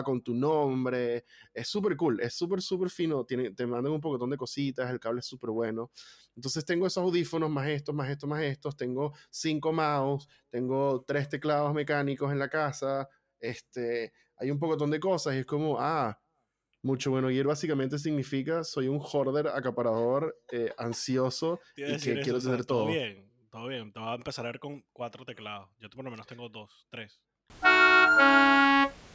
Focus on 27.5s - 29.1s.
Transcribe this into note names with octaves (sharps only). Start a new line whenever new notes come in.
A3 D#4 F#4 F6
C#4